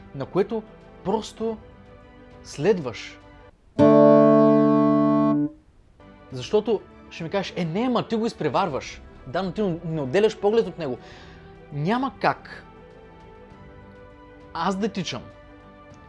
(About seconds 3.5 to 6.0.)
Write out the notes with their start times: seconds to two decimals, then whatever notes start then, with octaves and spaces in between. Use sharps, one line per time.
3.79 D3 A3 D4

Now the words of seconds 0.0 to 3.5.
на което просто следваш.